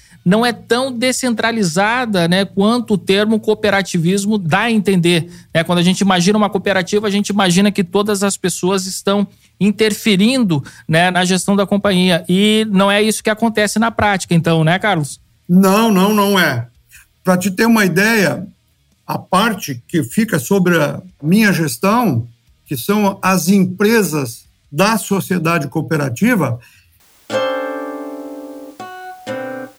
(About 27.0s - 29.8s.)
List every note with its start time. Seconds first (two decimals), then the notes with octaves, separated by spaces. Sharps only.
27.30 C#4 D4 G4 A4 C5 E5
28.80 F#4
29.27 B2 D3 C4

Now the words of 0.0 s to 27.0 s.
não é tão descentralizada né, quanto o termo cooperativismo dá a entender. Né? Quando a gente imagina uma cooperativa, a gente imagina que todas as pessoas estão interferindo né, na gestão da companhia. E não é isso que acontece na prática, então, né, Carlos? Não, não, não é. Para te ter uma ideia, a parte que fica sobre a minha gestão, que são as empresas da sociedade cooperativa,